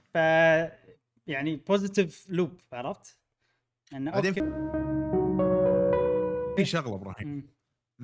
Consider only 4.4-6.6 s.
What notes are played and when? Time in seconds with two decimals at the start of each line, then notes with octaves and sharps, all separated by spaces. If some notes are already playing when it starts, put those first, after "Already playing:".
Already playing: C#2 D#4
4.73 C#2 D#4
5.13 F#3 F#4
5.39 C#5
5.52 F#3
5.66 B4
5.92 D#2 B4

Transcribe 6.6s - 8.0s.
في شغلة إبراهيم.